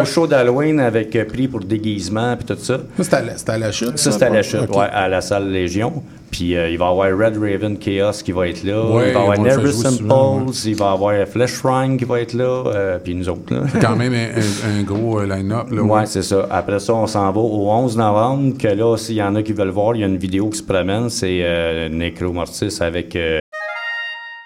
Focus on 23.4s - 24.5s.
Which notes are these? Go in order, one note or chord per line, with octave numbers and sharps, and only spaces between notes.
D#5
G#5
F5
A#5